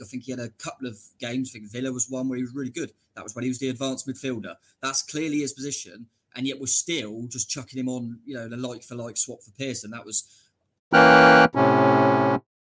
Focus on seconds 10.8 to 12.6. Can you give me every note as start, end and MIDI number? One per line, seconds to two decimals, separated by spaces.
10.93 11.45 52
10.93 11.45 58
10.93 11.45 61
10.93 11.45 79
10.93 11.45 89
10.93 11.45 90
11.55 12.35 45
11.55 12.35 48
11.55 12.35 61